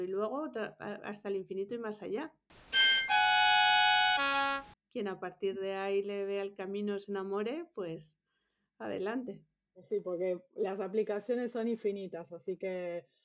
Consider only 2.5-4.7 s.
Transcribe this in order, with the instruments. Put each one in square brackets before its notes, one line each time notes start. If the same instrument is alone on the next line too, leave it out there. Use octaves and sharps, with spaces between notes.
[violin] G6 C7
[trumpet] F#5 [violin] G#5
[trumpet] C#4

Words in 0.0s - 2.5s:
Y luego hasta el infinito y más allá.